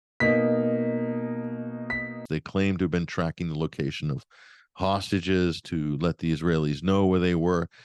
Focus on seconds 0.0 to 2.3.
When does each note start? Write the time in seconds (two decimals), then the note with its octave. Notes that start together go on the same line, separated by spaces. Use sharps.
0.20 B2 A#3 D#4 B6
1.90 B6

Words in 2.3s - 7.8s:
They claimed to have been tracking the location of hostages to let the Israelis know where they were.